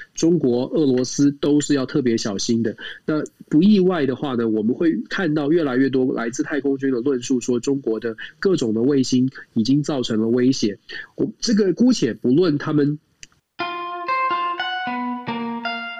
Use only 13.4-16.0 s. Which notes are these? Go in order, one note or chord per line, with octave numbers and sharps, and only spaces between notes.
F4
C5
F4
F#5
B3
A#3
F5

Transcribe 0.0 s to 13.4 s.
中国、俄罗斯都是要特别小心的。那不意外的话呢，我们会看到越来越多来自太空军的论述，说中国的各种的卫星已经造成了威胁。我这个姑且不论他们。